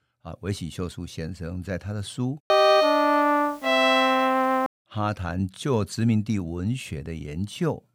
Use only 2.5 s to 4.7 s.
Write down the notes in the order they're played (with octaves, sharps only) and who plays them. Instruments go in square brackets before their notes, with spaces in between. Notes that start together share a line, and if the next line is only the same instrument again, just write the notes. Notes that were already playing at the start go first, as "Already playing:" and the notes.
Already playing: [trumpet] G4 [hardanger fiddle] D#5
[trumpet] D4
[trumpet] C4 [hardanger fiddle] E5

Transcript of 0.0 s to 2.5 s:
啊，尾崎秀树先生在他的书